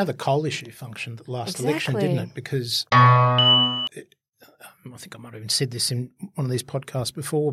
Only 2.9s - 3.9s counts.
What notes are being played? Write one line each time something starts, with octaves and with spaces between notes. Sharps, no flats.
B2
F#7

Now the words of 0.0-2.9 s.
the coal issue functioned at last exactly. election, didn't it? Because